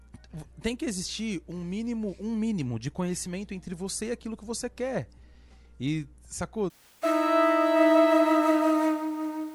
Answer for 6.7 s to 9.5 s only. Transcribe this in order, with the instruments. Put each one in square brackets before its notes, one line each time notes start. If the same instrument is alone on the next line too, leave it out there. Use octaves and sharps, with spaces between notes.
[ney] D#4 [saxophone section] E4 D#5 E5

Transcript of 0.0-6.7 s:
Tem que existir um mínimo, um mínimo de conhecimento entre você e aquilo que você quer. E, sacou?